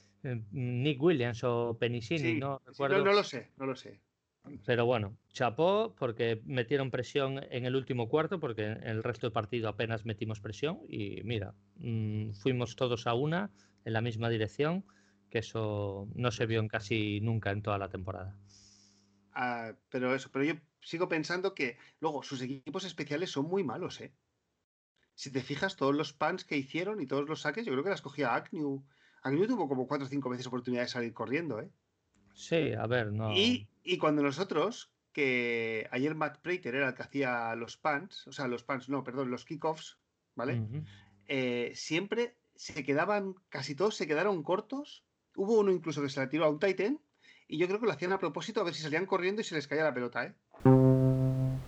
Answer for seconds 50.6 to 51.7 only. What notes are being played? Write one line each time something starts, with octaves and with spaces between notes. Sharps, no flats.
C3